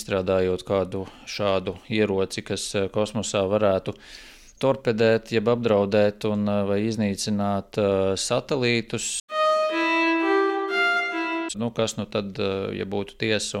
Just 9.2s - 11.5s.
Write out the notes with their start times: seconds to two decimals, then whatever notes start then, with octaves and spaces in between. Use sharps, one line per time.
9.32 D#5
9.72 E4
10.22 G4
10.70 F5
11.13 E4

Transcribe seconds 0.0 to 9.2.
izstrādājot kādu šādu ieroci, kas kosmosā varētu torpedēt, jeb apdraudēt un, vai iznīcināt satelītus,